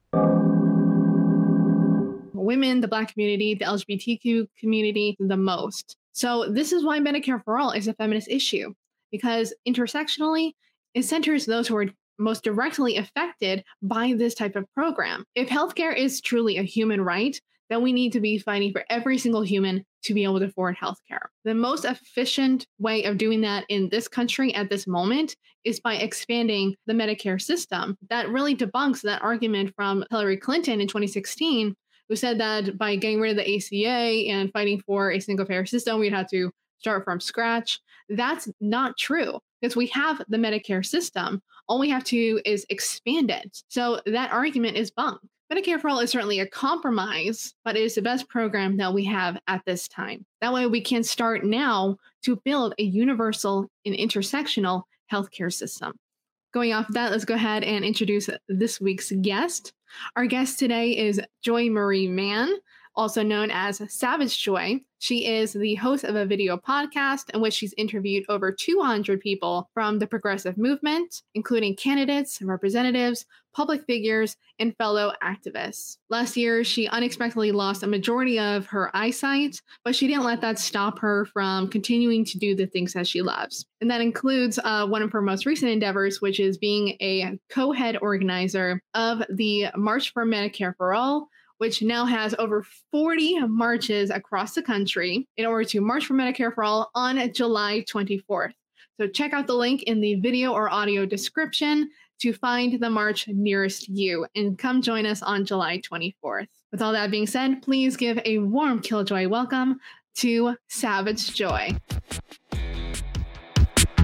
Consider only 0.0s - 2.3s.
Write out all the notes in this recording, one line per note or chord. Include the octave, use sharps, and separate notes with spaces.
E3 F3 G#3 B3 C#4 G4